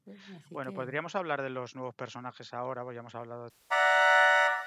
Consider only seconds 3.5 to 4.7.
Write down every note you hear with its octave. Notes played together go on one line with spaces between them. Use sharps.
D5 E5 F#5 A#5